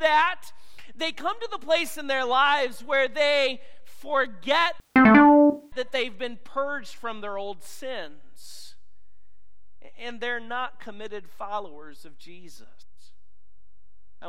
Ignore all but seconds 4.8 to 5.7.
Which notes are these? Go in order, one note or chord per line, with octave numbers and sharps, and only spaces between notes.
C4
A3
D4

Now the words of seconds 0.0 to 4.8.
that, they come to the place in their lives where they forget